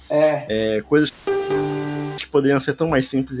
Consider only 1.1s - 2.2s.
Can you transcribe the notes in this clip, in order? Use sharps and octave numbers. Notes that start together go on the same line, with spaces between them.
G4
D3 G4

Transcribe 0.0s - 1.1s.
É. é. Coisas